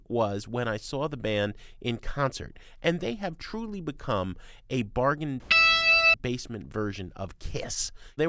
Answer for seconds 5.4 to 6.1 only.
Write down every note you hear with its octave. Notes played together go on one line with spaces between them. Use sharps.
E5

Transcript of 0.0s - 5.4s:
was when I saw the band in concert, and they have truly become a bargain